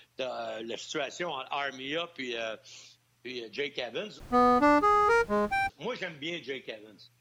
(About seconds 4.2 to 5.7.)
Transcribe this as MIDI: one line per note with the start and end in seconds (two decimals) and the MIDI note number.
4.32 4.58 59
4.61 4.78 62
4.82 5.08 68
5.08 5.21 70
5.29 5.45 56
5.52 5.66 79